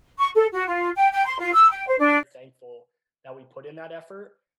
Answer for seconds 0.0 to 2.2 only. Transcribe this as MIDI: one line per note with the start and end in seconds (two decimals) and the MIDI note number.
0.18 0.28 85
0.34 0.45 69
0.52 0.63 66
0.67 0.89 65
0.95 1.08 79
1.12 1.23 79
1.25 1.39 84
1.39 1.50 65
1.53 1.67 88
1.69 1.85 79
1.87 1.95 72
1.98 2.17 62